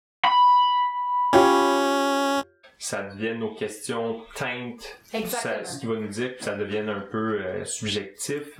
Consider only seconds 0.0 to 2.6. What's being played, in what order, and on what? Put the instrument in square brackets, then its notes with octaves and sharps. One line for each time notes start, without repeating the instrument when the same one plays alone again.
[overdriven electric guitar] B5
[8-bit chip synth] C#4 [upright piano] F4 G4 C#5